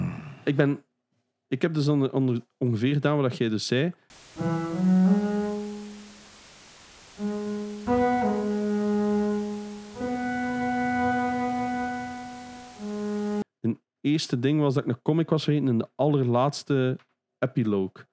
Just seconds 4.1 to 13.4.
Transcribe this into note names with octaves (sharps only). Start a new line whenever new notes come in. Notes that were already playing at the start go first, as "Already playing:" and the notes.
E3
F#3
G#3
G#3
B3
G#3
B3
G#3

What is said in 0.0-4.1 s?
Ik ben... Ik heb dus onder, onder ongeveer gedaan wat jij dus zei.